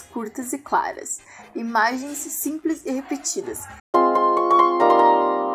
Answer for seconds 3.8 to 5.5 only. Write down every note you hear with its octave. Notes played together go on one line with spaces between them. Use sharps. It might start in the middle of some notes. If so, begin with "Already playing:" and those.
G#3 C4 F4 C6
C6
C#6
C#6
C6
G3 A#3 D#4 A#5
C6
A#5